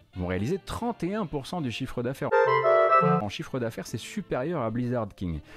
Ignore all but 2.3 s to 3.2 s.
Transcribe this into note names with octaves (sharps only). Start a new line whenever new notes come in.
G#4 A#4 C5 A5
C3 A4 B5 C6
F#4 G#4 A#4 D5 E5
G4 C5 E5 E6
D3 F3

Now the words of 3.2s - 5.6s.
En chiffre d'affaires, c'est supérieur à Blizzard King.